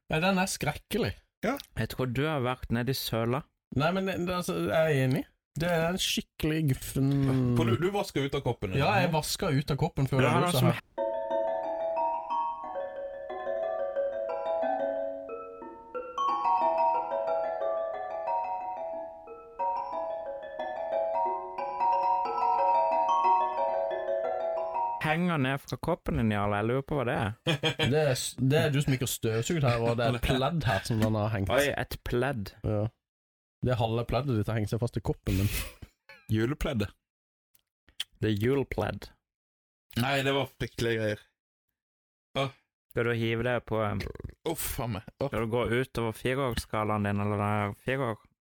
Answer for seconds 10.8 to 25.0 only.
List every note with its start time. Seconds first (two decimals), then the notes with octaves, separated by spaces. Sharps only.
10.98 E4 C#5 E5
11.14 D#5
11.31 E4 C#5 E5
11.47 D#5 F#5
11.63 D#4 E5 G#5
11.80 E5 G#5
11.96 D#4 F#5 A#5
12.14 G#5 B5
12.30 D#4 A#5 C#6
12.64 D#4 D#5 F#5
12.75 C#5
12.80 D#5
12.96 C#5
13.14 D#5
13.29 F#4 D#5 F#5
13.40 D#5
13.46 C#5 E5
13.56 E5
13.63 G#4 D#5 F#5
13.79 C#5
13.96 C#5
14.12 C#5 E5
14.29 B4 G#5 B5
14.46 E5 G#5
14.62 C#4 D#5 F#5
14.80 C#5 E5
14.96 C#5
15.29 A#4
15.62 E4
15.95 B4
16.18 C#6
16.28 E4 G#5 B5
16.44 F#5 A#5
16.57 A#5
16.61 E4 E5 G#5
16.78 F#5 A#5
16.94 B4 G#5 B5
17.11 C#5 E5
17.27 B4 E5 G#5
17.44 D#5 F#5
17.61 G#4 C#5 E5
17.77 D#5
17.94 G#4 D#5 F#5
18.10 E5 G#5
18.27 C#5 F#5 A#5
18.44 F#5 A#5
18.60 E4 F#5 A#5
18.77 E5 G#5
18.93 D#4
19.27 A#4
19.59 C#5 F#5 A#5
19.76 G#5 B5
19.92 D#4 E5 G#5
20.10 D#5
20.26 C#5
20.43 D#5
20.59 E4 D#5 F#5
20.76 E5 G#5
20.92 C#5 E5 G#5
21.14 F#5 A#5
21.26 F#4
21.58 C#5 G#5 B5
21.80 F#5 A#5
21.92 C#5 B5
22.03 F#5 A#5
22.25 A#4 G#5 B5
22.38 B5
22.41 F#5 A#5
22.54 G#5
22.58 C#5 F#5 A#5
22.68 A#5
22.74 E5 G#5
22.91 D#4 F#5 A#5
23.09 A#5 C#6
23.24 F#4 F#5 A#5
23.41 D#5
23.53 A#5
23.57 C#5 E5 G#5
23.68 F#5
23.74 C#5 E5
23.91 F#4 D#5
24.08 C#5 E5
24.24 B4 D#5 F#5
24.40 E5 G#5
24.57 F#4 G#5 B5
24.74 F#5 A#5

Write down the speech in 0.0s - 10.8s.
Nei, den er skrekkelig. Jeg tror du har vært nede i søla. Nei, men altså, jeg er enig. Det er en skikkelig guffen For du, du vasker ut av koppen? Ja, jeg vaska ut av koppen før Det er har noe som her.